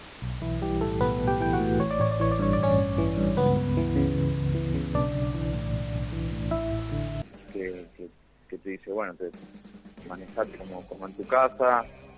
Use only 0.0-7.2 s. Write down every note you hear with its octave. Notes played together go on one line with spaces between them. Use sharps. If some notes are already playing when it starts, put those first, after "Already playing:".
B1
B1 E3 E4
E3 G3 G4
A2 A3 A4
B1 B3 B4
B1
G4 G5
E3 G5
F#4 F#5
A2
A1 C#5
D5
A1 C#5
D5
E3 C#5
D5
G2 C#5
D5
A1 C#4 C#5
A1
E3
G2
C#2 B3 B4
C#2
E3
C#3
C#2
C#2
E3
C#3
B1 D4 D5
B1
E3
A2
B1
B1
E3
A2
A1 E4 E5
A1
D3